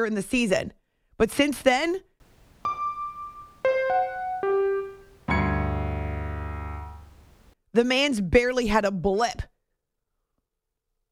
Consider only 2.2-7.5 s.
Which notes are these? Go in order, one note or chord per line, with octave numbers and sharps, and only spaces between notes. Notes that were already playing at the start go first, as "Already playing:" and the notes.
D6
C5
F#5
G4
D2 G2 C6 G#6 C#7